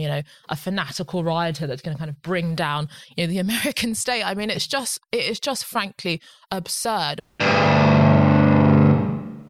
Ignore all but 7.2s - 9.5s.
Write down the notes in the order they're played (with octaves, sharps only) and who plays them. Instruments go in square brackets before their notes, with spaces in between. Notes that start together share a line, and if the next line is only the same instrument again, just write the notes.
[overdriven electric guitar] D2 G2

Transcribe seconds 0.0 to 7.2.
you know, a fanatical rioter that's going to kind of bring down, you know, the American state. I mean, it's just, it is just frankly absurd.